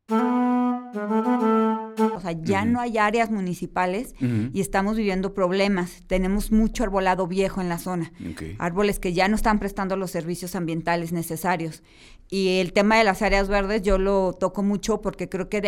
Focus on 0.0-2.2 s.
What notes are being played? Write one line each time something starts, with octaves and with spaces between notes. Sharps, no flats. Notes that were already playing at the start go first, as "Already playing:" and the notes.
A3
B3
G#3
A3
B3
A3
A3